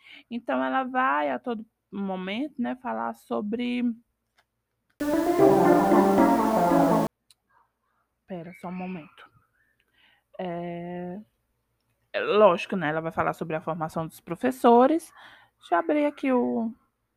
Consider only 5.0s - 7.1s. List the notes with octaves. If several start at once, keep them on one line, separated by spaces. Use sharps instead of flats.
D4
E4
F4
C#3 E4 G4
G3
F3
D4 F4
G3
A3 D4 F4
G3
A#3 C#4 E4
A3
F3
C#4 E4
E3
A3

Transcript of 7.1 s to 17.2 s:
Espera só um momento. É... Lógico, né? Ela vai falar sobre a formação dos professores. Já abri aqui o,